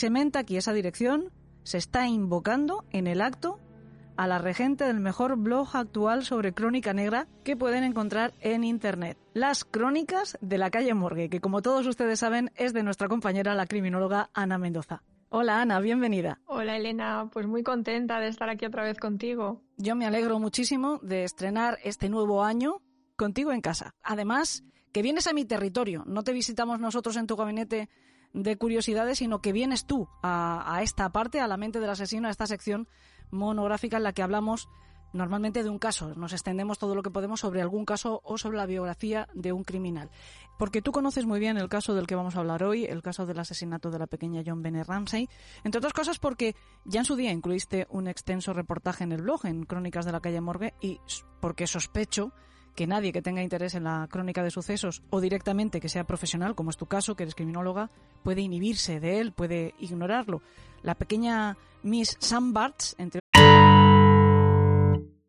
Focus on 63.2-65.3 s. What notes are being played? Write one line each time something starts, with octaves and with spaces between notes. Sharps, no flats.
G2 D3 A#5 B5